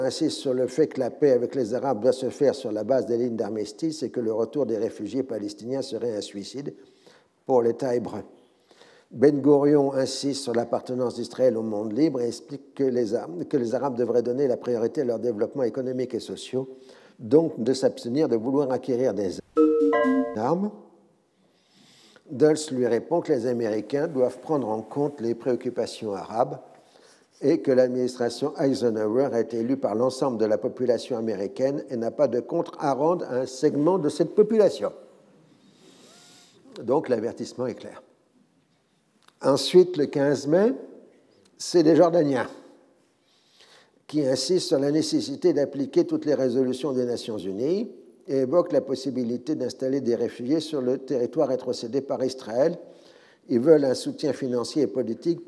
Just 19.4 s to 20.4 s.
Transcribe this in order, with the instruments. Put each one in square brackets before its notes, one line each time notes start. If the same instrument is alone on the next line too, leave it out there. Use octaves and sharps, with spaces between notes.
[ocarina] D#4 [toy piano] A#4
[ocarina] D4
[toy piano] D5 F5 C6
[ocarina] C4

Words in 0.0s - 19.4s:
insistent sur le fait que la paix avec les Arabes doit se faire sur la base des lignes d'armistice et que le retour des réfugiés palestiniens serait un suicide pour l'État hébreu. Ben Gurion insiste sur l'appartenance d'Israël au monde libre et explique que les, Arabes devraient donner la priorité à leur développement économique et social, donc de s'abstenir de vouloir acquérir des